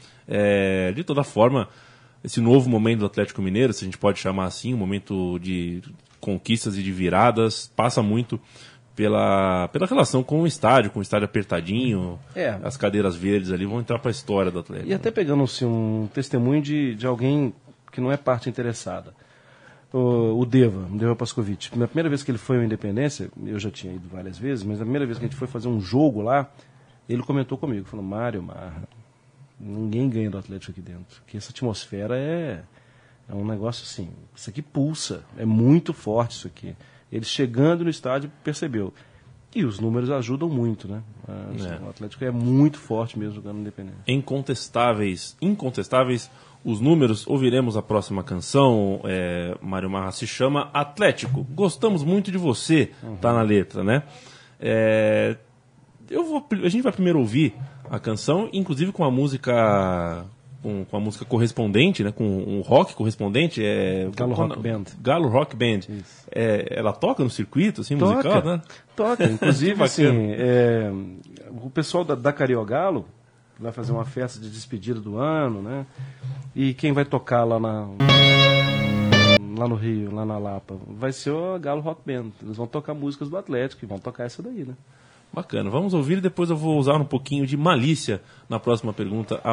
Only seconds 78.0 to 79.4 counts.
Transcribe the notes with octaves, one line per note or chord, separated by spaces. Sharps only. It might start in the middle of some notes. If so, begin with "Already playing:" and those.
Already playing: C#3
C#5
G#2
D5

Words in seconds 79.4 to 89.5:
lá no Rio, lá na Lapa, vai ser o Galo Rock Band. Eles vão tocar músicas do Atlético e vão tocar essa daí, né? Bacana. Vamos ouvir e depois eu vou usar um pouquinho de malícia na próxima pergunta a